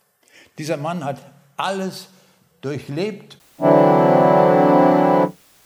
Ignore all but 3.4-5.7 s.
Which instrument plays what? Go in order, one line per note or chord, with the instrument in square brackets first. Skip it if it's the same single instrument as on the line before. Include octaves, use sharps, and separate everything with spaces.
[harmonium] D3 E3 F#3 C4 D4 E4